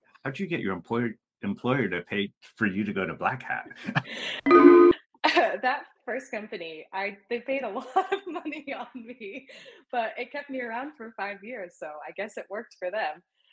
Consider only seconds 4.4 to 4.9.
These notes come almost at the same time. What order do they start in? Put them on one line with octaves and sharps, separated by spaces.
C#4 F4 A4 D4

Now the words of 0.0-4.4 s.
how'd you get your employer employer to pay for you to go to Black Hat?